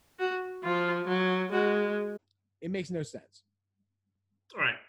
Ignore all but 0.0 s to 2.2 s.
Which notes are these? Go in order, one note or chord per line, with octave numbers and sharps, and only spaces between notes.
F#4
F3 F4
F#3
G#3 F#4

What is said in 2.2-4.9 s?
It makes no sense. All right.